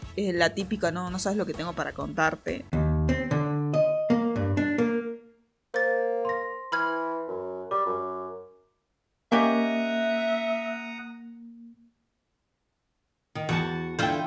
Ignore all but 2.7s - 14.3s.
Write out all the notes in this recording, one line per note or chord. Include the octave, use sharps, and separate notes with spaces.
D#2
C4
D3
D#5
A#3
G2
D4
A#3
A#3 C5 A6
C6 A#6
E3 B5 F6 G#6
F#2
G3 D6
F#2
A#3 C#4 G4 D#5 E5 F#5 A#5 D#6
D#3
E2 F#4 F#5 A5
D3 E4 F4 C5 G5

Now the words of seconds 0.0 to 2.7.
es la típica, no, no sabes lo que tengo para contarte.